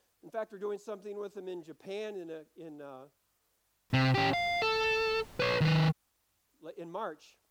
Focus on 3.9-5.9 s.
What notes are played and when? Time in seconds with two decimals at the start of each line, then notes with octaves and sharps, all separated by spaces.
3.94 C3
4.14 C#4 G4
4.33 F5
4.62 A4
5.40 B4 C#5
5.61 D#3 B4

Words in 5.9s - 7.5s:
in March.